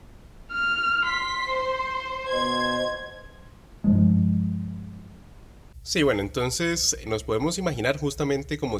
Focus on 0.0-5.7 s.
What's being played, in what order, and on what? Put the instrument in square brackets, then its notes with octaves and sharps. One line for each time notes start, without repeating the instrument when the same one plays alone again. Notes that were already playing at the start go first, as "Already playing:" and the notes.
[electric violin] F6
[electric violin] C6 [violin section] B6
[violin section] C5
[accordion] B2 C5 [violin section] G#6
[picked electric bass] G2 F3 G#3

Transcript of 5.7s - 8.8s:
Sí, bueno, entonces nos podemos imaginar justamente como